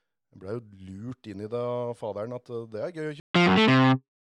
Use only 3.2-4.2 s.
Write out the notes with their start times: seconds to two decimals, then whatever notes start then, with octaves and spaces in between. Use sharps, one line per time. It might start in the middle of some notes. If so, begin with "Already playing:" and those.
3.35 F3
3.46 F#2
3.57 A3
3.68 C3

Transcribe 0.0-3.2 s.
Jeg blei jo lurt inn i det av faderen at eh, det er gøy å